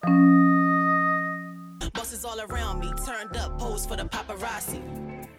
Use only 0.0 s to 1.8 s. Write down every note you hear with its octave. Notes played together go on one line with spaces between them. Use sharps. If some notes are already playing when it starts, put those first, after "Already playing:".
F3 C#4 D#5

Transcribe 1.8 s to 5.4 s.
Bosses all around me, turned up, pose for the paparazzi.